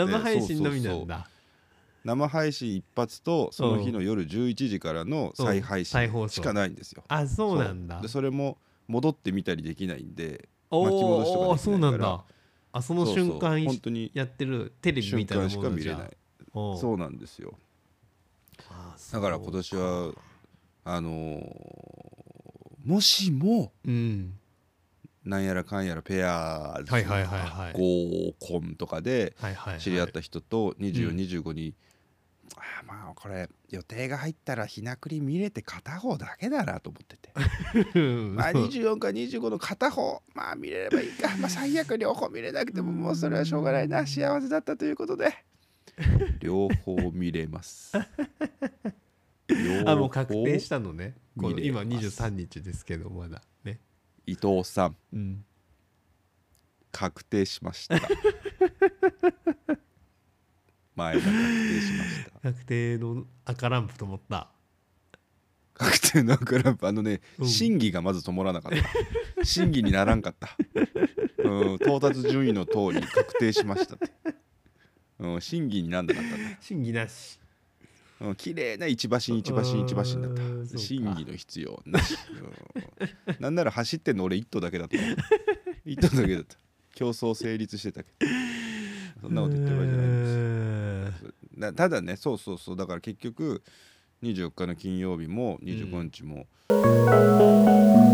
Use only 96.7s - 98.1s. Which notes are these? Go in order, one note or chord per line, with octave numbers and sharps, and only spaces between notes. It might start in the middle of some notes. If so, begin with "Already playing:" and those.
Already playing: G#3 A#4 B4 C#5
A#2 C#5
F#5
G#3 E5
G#3
G#3 F#5
A#2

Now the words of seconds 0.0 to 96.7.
生配信のみなんだ 生配信一発とその日の夜11時からの再配信しかないんですよ。あそうなんだ。でそれも戻ってみたりできないんでお巻き戻しとかできおそうなんだ。あその瞬間本当にやってるテレビみたいなしものじゃか見れない。そうなんですよ。あだから今年はあのーもしもうん。なんやらかんやらペアーズ合コンとかで知り合った人とうん。2425に、あーまあこれ予定が入ったらひなくり見れて片方だけだなと思ってて。う んまあ24か25の片方。まあ見れればいいか。まあ最悪両方見れなくてももうそれはしょうがないな。幸せだったということで。両方見れます。あもう確定したのね。この今ます23日ですけどまだ。ね。伊藤さん。うん。確定しました前が確定しました。確定の赤ランプと思った。確定のクランプあのね、うん。審議がまず止まらなかった。審議にならんかった、うん、到達順位の通り確定しましたって、うん、審議になんなかった。ね審議なし。うん綺麗な一馬身一馬身一馬身だった。うんそうか。審議の必要なし、うん。なんなら走ってんの俺一頭だけだった。一頭だけだった。競争成立してたけどそんなこと言ってる場合じゃないんですよ。なただねそうそうそう。だから結局 24日の金曜日も25日も、